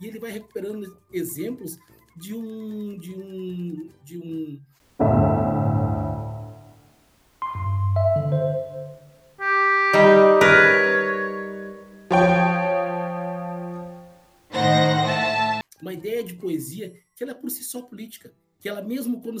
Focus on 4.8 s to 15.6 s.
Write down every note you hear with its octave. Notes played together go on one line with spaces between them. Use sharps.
G1 D2 A2 E5
C6
G2
E5
D3
C5
G4
G3 D#4
A#4 B4 C#5
F3 C#5 G5
A2 D#3 C5 F#5 A#6
A3 E5 A5